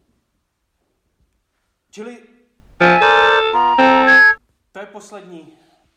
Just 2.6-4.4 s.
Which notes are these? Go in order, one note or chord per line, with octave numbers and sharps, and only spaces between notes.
F3 E5 G#5 A5
A4 A#4 C5 D5
B3 F4 A#5
C4 A4
G#6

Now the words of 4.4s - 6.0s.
to je poslední